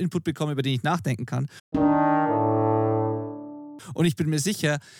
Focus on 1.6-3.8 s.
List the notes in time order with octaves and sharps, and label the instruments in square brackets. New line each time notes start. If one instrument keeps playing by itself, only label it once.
[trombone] D#3 [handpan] D4
[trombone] A2